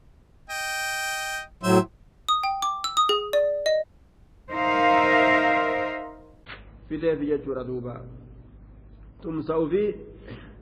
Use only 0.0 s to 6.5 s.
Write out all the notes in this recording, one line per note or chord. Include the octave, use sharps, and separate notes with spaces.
D#5 G5
A2 F#3 C5 E5
D#6
G5
D6
E6
D#6
G#4
D5
D#5
D#4 A#4 C5 E5 F5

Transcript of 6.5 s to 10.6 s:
fideef jechuudha duuba. Tumsa ufii